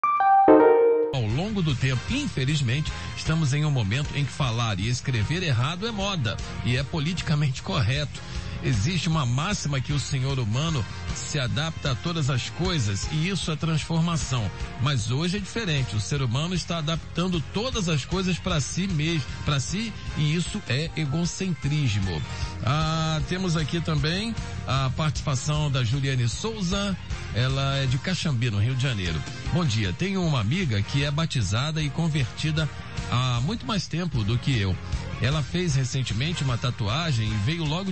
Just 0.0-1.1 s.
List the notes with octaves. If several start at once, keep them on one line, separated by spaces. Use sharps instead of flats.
D6
G5
D#4 F#4 A4 C5
A#4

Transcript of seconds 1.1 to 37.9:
ao longo do tempo. Infelizmente, estamos em um momento em que falar e escrever errado é moda e é politicamente correto. Existe uma máxima que o senhor humano se adapta a todas as coisas e isso é transformação. Mas hoje é diferente. O ser humano está adaptando todas as coisas para si mesmo, para si, e isso é egocentrismo. Ah, temos aqui também a participação da Juliane Souza. Ela é de Caxambi, no Rio de Janeiro. Bom dia. Tenho uma amiga que é batizada e convertida há muito mais tempo do que eu. Ela fez recentemente uma tatuagem e veio logo